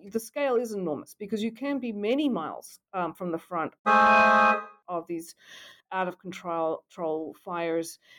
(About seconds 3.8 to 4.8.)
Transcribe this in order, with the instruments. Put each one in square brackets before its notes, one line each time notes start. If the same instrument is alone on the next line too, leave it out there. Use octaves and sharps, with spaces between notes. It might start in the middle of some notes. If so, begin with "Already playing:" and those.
[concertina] G#3 A3 C5 E5 G#5 D#6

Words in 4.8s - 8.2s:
of these out of control, control fires,